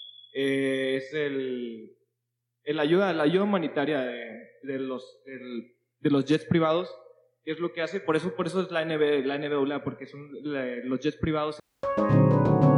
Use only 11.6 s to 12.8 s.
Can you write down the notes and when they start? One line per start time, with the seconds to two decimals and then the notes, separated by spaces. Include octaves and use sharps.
11.83 C#5
11.97 G#3 D#4 G#4 C5 C#5 D#5
12.09 A#2 D3 F#3 C4 D#4
12.31 D4 B4
12.45 D#3 A3 F#4 C#5
12.62 D3 D#3 B3 C4 A4 C#5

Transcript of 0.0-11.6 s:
eh, es el, el ayuda, la ayuda humanitaria de, de los de los jets privados. ¿Qué es lo que hace? Por eso, por eso es la NB, la NBAA, porque son la- los jets privados